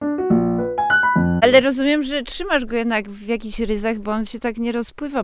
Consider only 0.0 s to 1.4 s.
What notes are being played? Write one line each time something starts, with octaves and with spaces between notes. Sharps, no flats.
D4
F#4
A#1
B4
G#5
F#6
B5
F2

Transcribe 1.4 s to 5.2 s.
ale rozumiem, że trzymasz go jednak w jakichś ryzach, bo on się tak nie rozpływa